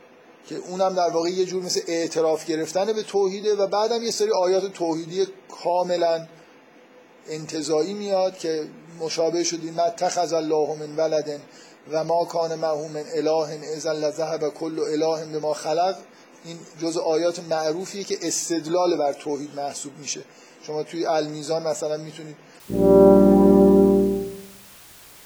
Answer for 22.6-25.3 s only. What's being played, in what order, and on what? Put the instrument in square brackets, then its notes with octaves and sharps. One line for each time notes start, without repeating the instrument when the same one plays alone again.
[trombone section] A#1 G3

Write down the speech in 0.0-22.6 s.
که اونم در واقع یه جور مثل اعتراف گرفتن به توحیده و بعدم یه سری آیات توحیدی کاملا انتظایی میاد که مشابه شدیم. متخذ الله من ولدن و ما کان معه من اله اذا لذهب کل اله به ما خلق. این جز آیات معروفیه که استدلال بر توحید محسوب میشه. شما توی المیزان مثلا می‌تونید